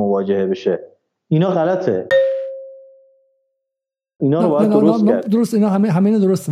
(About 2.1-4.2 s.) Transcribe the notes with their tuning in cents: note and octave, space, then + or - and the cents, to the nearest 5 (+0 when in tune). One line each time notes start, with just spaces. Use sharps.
C5 +40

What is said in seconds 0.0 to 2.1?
مواجهه بشه؟ اینا غلطه.